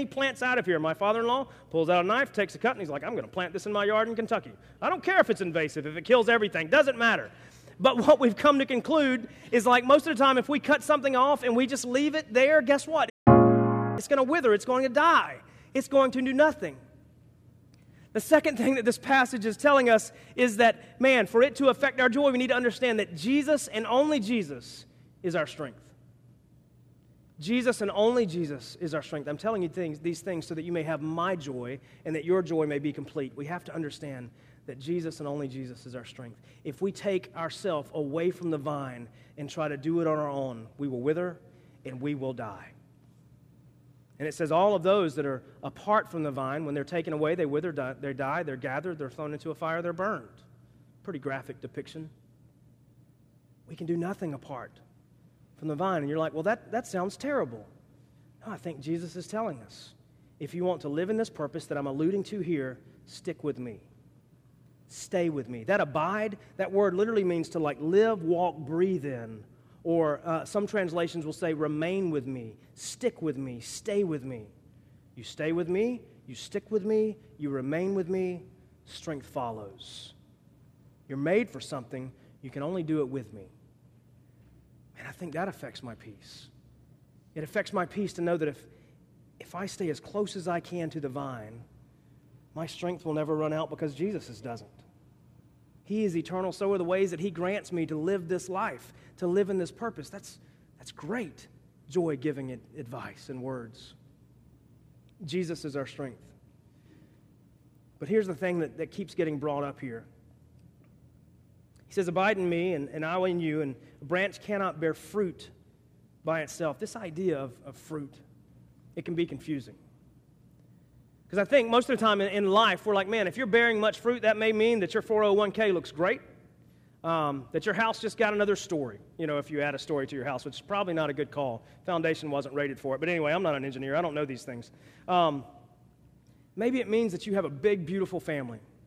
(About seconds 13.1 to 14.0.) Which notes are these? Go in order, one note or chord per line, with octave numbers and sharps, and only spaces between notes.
A#2 G#3 C#4 F4 G#4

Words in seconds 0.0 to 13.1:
plants out of here. My father-in-law pulls out a knife, takes a cut, and he's like, I'm going to plant this in my yard in Kentucky. I don't care if it's invasive, if it kills everything, doesn't matter. But what we've come to conclude is like most of the time, if we cut something off and we just leave it there, guess what?